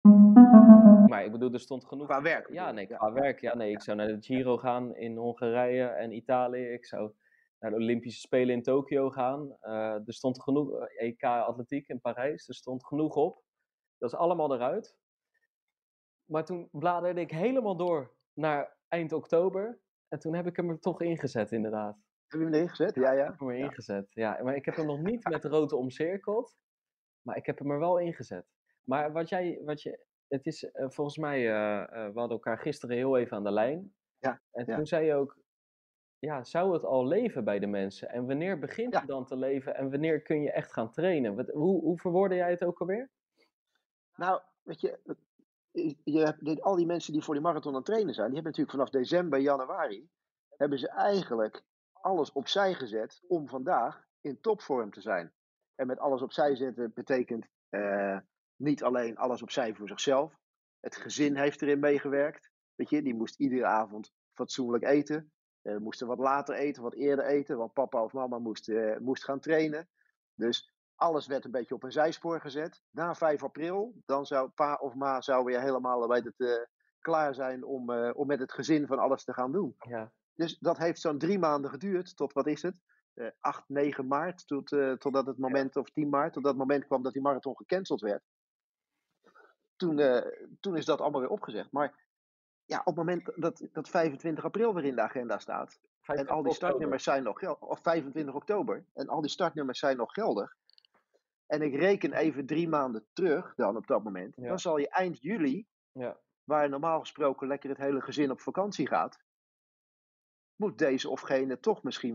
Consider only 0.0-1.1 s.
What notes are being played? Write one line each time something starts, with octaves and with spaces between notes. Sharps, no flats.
G#3
B3
A3
A3
G#3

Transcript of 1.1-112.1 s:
maar ik bedoel, er stond genoeg... Qua werk Ja, nee, qua werk. Ja, nee, ik zou naar de Giro gaan in Hongarije en Italië. Ik zou naar de Olympische Spelen in Tokio gaan. Eh, er stond genoeg... eh, EK Atletiek in Parijs. Er stond genoeg op. Dat is allemaal eruit. Maar toen bladerde ik helemaal door naar eind oktober. En toen heb ik hem er toch ingezet, inderdaad. Heb je hem erin gezet? Ja, ja. Ik heb hem erin gezet. Ja, maar ik heb hem nog niet met rood omcirkeld. Maar ik heb hem er wel ingezet. Maar wat jij, wat je, het is uh, volgens mij, uh, uh, we hadden elkaar gisteren heel even aan de lijn. Ja. En ja. toen zei je ook, ja, zou het al leven bij de mensen? En wanneer begint Ja. het dan te leven? En wanneer kun je echt gaan trainen? Wat, hoe, hoe verwoordde jij het ook alweer? Nou, weet je, je hebt al die mensen die voor die marathon aan het trainen zijn, die hebben natuurlijk vanaf december, januari, hebben ze eigenlijk alles opzij gezet om vandaag in topvorm te zijn. En met alles opzij zetten betekent eh, niet alleen alles opzij voor zichzelf. Het gezin heeft erin meegewerkt. Weet je, die moest iedere avond fatsoenlijk eten. Eh, moesten wat later eten, wat eerder eten, want papa of mama moest, eh, moest gaan trainen. Dus alles werd een beetje op een zijspoor gezet. Na 5 april, dan zou pa of ma zou weer helemaal bij het, eh, klaar zijn om, om met het gezin van alles te gaan doen. Ja, Dus dat heeft zo'n drie maanden geduurd, tot wat is het? Eh 8, 9 maart, tot, totdat het moment, of 10 maart, tot dat moment kwam dat die marathon gecanceld werd. Toen, toen is dat allemaal weer opgezegd. Maar ja, op het moment dat, dat 25 april weer in de agenda staat, en al die startnummers zijn nog geldig, of 25 oktober, en al die startnummers zijn nog geldig. En ik reken even drie maanden terug dan op dat moment. Ja. Dan zal je eind juli, Ja, waar normaal gesproken lekker het hele gezin op vakantie gaat, moet deze of gene toch misschien